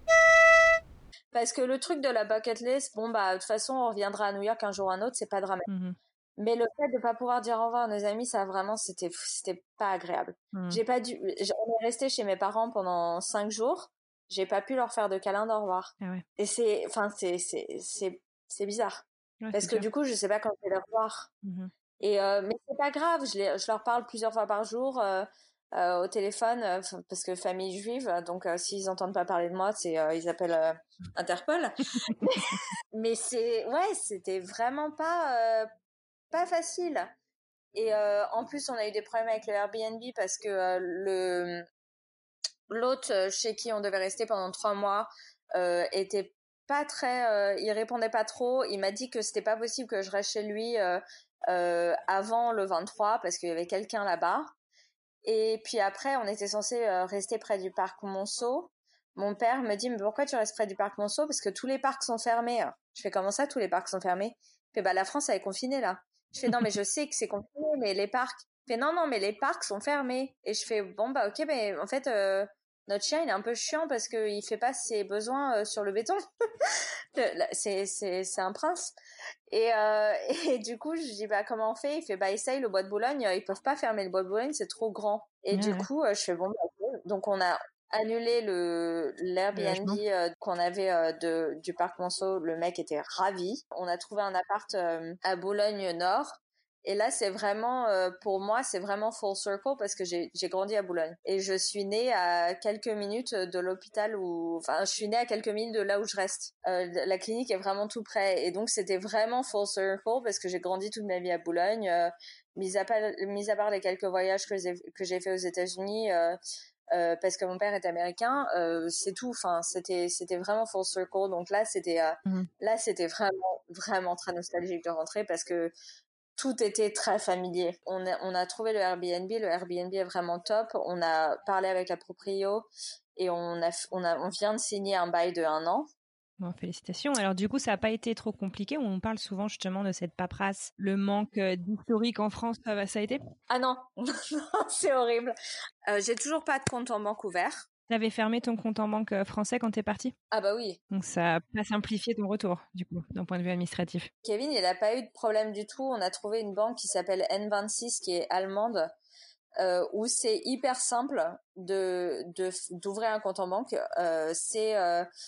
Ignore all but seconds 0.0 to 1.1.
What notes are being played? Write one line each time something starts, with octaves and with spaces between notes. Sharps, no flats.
E5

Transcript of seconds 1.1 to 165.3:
Parce que le truc de la bucket list, bon, bah, de toute façon, on reviendra à New York un jour ou un autre, c'est pas dramatique. Mhm. Mais le fait de pas pouvoir dire au revoir à nos amis, ça vraiment, c'était, c'était pas agréable. Mhm. J'ai pas dû, on est resté chez mes parents pendant cinq jours. J'ai pas pu leur faire de câlin d'au revoir. Ah ouais. Et c'est, enfin, c'est, c'est, c'est, c'est bizarre. Ouais, Parce que du coup, je sais pas quand je vais les revoir. Mhm. Et euh, mais c'est pas grave, je, les, je leur parle plusieurs fois par jour euh, au téléphone euh, parce que famille juive, donc euh, s'ils entendent pas parler de moi, c'est euh, ils appellent euh, Interpol. mais c'est ouais, c'était vraiment pas euh, pas facile. Et euh, en plus, on a eu des problèmes avec le Airbnb parce que euh, le l'hôte chez qui on devait rester pendant trois mois euh, était pas très, il répondait pas trop. Il m'a dit que c'était pas possible que je reste chez lui avant le 23 parce qu'il y avait quelqu'un là-bas. Et puis après, on était censé rester près du parc Monceau. Mon père me dit mais pourquoi tu restes près du parc Monceau? Parce que tous les parcs sont fermés. Je fais comment ça tous les parcs sont fermés? Fait bah la France elle est confinée là. Je fais non mais je sais que c'est confiné mais les parcs. fait non non mais les parcs sont fermés et je fais bon bah ok mais en fait euh, notre chien il est un peu chiant parce que il fait pas ses besoins euh, sur le béton. c'est c'est c'est un prince. Et euh, et du coup je dis bah comment on fait? Il fait bah essaye le bois de Boulogne. Ils peuvent pas fermer le bois de Boulogne c'est trop grand. Et du coup je fais bon bah, donc on a annulé le l'Airbnb euh, qu'on avait euh, de du parc Monceau. Le mec était ravi. On a trouvé un appart euh, à Boulogne Nord. Et là, c'est vraiment, pour moi, c'est vraiment full circle parce que j'ai grandi à Boulogne et je suis née à quelques minutes de l'hôpital où, enfin, je suis née à quelques minutes de là où je reste. la clinique est vraiment tout près et donc c'était vraiment full circle parce que j'ai grandi toute ma vie à Boulogne. mis à part, mis à part les quelques voyages que j'ai fait aux États-Unis, euh, parce que mon père est américain, euh, c'est tout. Enfin, c'était c'était vraiment full circle. Donc là, c'était euh, mhm. là, c'était vraiment vraiment très nostalgique de rentrer parce que tout était très familier. On a, on a trouvé le Airbnb. Le Airbnb est vraiment top. On a parlé avec la proprio et on a on a on vient de signer un bail de un an. Bon, félicitations. Alors du coup, ça n'a pas été trop compliqué. On parle souvent justement de cette paperasse, le manque euh, d'historique en France. Ça, ça a été? Ah non, c'est horrible. Euh, J'ai toujours pas de compte en banque ouvert. T'avais fermé ton compte en banque euh, français quand t'es parti? Ah bah oui. Donc ça a pas simplifié ton retour, du coup, d'un point de vue administratif. Kevin, il a pas eu de problème du tout. On a trouvé une banque qui s'appelle N26, qui est allemande, euh, où c'est hyper simple de d'ouvrir un compte en banque. Euh, c'est euh,